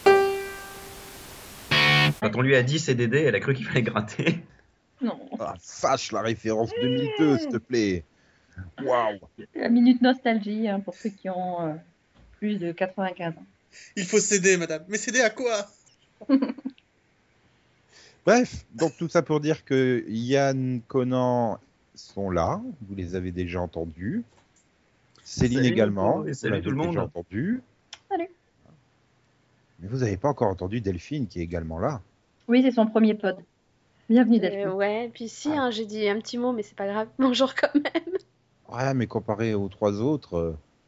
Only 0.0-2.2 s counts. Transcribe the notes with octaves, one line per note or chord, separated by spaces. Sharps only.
G4
D2 F#4